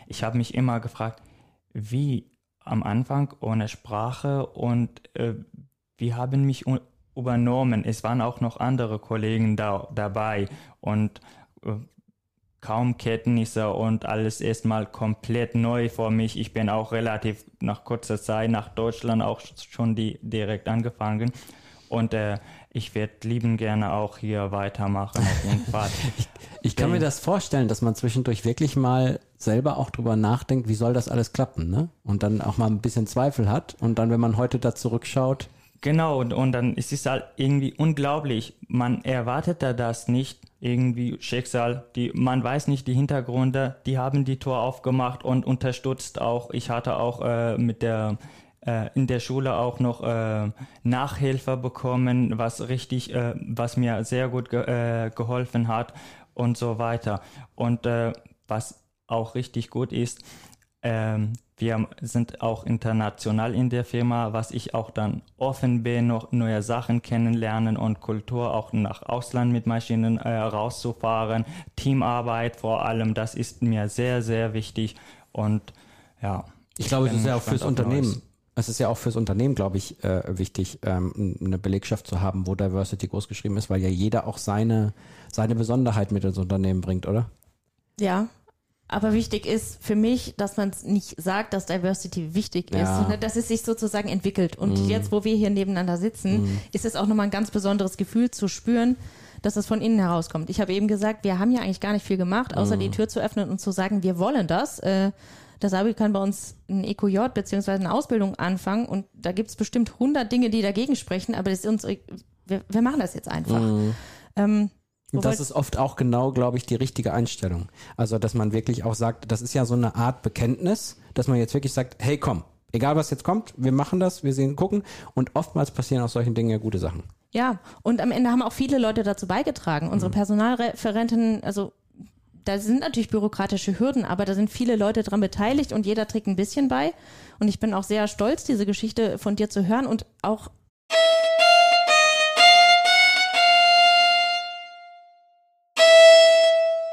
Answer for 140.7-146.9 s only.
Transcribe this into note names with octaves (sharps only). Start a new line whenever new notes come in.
E5
F5
D#5
F5
F#5
F5
E5